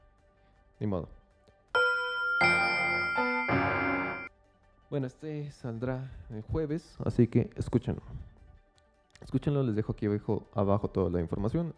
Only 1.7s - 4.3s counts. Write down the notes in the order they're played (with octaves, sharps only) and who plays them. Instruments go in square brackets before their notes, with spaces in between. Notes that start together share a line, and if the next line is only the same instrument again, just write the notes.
[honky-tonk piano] B4 [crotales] F6
[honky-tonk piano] F#1 F3 G5 [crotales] C7 D7
[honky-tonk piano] B3 A5
G#1 C#2 F#2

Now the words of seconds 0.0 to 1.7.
Ni modo.